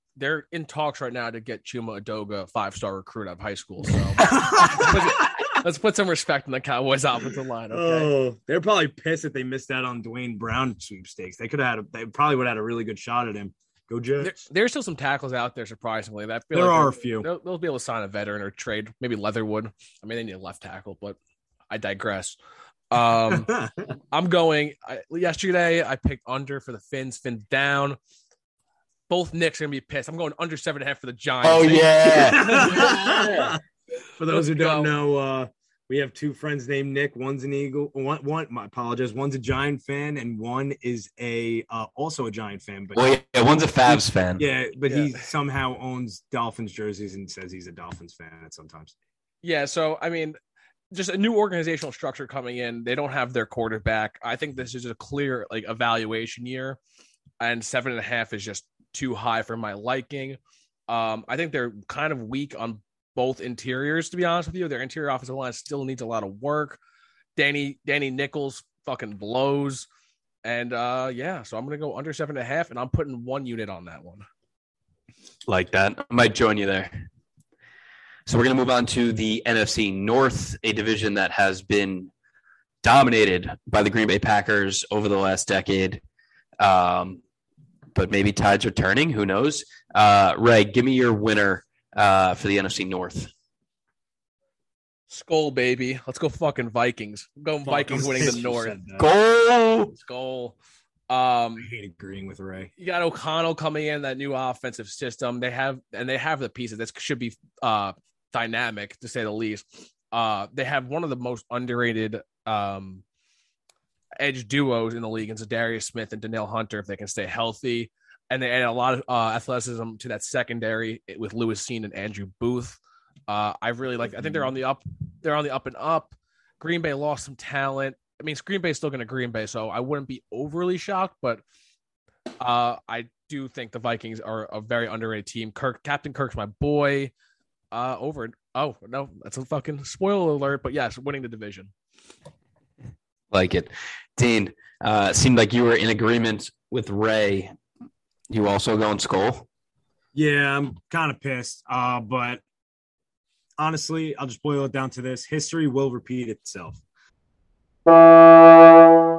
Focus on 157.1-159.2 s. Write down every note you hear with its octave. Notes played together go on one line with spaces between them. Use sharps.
E3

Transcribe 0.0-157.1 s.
they're in talks right now to get Chuma Edoga, five star recruit out of high school. So let's put some respect in the Cowboys offensive line. Okay? Oh, they're probably pissed that they missed out on Duane Brown sweepstakes. They could have had, a, they probably would have had a really good shot at him. Go Jets. There, there's still some tackles out there, surprisingly. That there like are a few. They'll, they'll, be able to sign a veteran or trade, maybe Leatherwood. I mean, they need a left tackle, but I digress. Um, I'm going. I, yesterday, I picked under for the Fins. Fins down both Nicks are gonna be pissed. I'm going under seven and a half for the Giants. Oh yeah. for those Let's who don't go. know, uh, we have two friends named Nick. One's an Eagle. One, one. My apologies. One's a Giant fan, and one is a uh, also a Giant fan. But well, yeah, one's a Fabs fan. Yeah, but yeah. he somehow owns Dolphins jerseys and says he's a Dolphins fan sometimes. Yeah. So I mean, just a new organizational structure coming in. They don't have their quarterback. I think this is a clear like evaluation year, and seven and a half is just too high for my liking. Um, I think they're kind of weak on both interiors, to be honest with you. Their interior offensive line still needs a lot of work. Danny Danny Nichols fucking blows. And uh yeah, so I'm gonna go under seven and a half, and I'm putting one unit on that one. Like that. I might join you there. So we're gonna move on to the NFC North, a division that has been dominated by the Green Bay Packers over the last decade. Um, but maybe tides are turning. Who knows? Uh, Ray, give me your winner uh, for the NFC North. Skol, baby. Let's go fucking Vikings. Go Vikings winning the North. Goal. Goal. Um, I hate agreeing with Ray. You got O'Connell coming in that new offensive system. They have and they have the pieces. This should be uh, dynamic to say the least. Uh, they have one of the most underrated um, edge duos in the league, and Za'Darius Smith and Danielle Hunter if they can stay healthy. And they add a lot of uh, athleticism to that secondary with Lewis Cine and Andrew Booth. Uh, I really like. I think they're on the up. They're on the up and up. Green Bay lost some talent. I mean, Green Bay's still going to Green Bay, so I wouldn't be overly shocked. But uh, I do think the Vikings are a very underrated team. Kirk, Captain Kirk's my boy. Uh, over. Oh no, that's a fucking spoiler alert. But yes, winning the division. Like it. Dean, uh, seemed like you were in agreement with Ray. You also going Skol? Yeah, I'm kind of pissed. Uh, but honestly, I'll just boil it down to this: history will repeat itself.